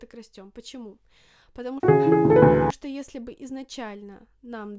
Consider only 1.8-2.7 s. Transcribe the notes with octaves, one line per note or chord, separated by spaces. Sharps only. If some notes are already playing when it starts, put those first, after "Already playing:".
F#4
C#3 G#4
E3
G#4
D2
A4
B4
D2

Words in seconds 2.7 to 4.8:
что если бы изначально нам